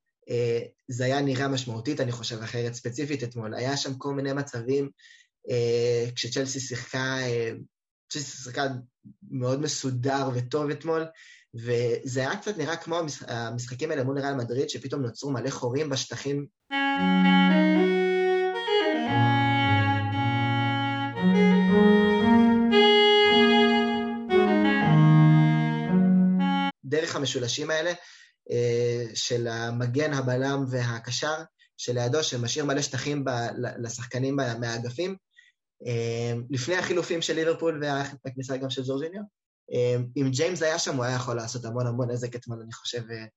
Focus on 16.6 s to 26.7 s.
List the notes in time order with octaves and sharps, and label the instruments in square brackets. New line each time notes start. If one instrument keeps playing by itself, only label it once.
[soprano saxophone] C#4
[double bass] F#3 [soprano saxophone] C#4
[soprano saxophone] C#4
D#4
F#4
A#4
G#4
D#4
A#3
[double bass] A#2 [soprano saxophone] C#4
[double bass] G#2
[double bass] A#2 [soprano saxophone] C#4
[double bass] F#3 [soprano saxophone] A#4
[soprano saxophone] G#4
A#4
[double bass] G#3
A#3
[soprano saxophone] G#4
[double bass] A#3
[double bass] G#3 [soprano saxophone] F#4
[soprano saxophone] D#4
C#4
[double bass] D#3 [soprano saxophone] A#3
[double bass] F#3
[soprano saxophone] C#4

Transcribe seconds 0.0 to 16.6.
אה, זה היה נראה משמעותית, אני חושב, אחרת ספציפית אתמול. היה שם כל מיני מצבים, כשצ'לסי שיחקה, צ'לסי שיחקה מאוד מסודר וטוב אתמול, וזה היה קצת נראה כמו המשחקים האלה מול ריאל מדריד, שפתאום נוצרו מלא חורים בשטחים